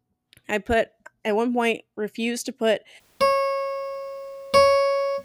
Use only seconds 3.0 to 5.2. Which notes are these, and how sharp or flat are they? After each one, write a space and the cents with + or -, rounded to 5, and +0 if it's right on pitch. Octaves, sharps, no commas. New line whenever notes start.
C#5 -20
C#5 +0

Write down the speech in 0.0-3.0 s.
I put at one point refused to put